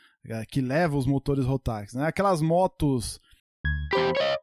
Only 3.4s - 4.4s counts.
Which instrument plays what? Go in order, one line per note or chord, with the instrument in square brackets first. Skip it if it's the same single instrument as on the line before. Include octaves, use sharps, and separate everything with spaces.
[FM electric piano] D2 G#6
[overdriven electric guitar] E2 G4 [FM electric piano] C5 B5
[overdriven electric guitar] C#5 D#5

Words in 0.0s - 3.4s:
é, que leva os motores Rotax. Né? Aquelas motos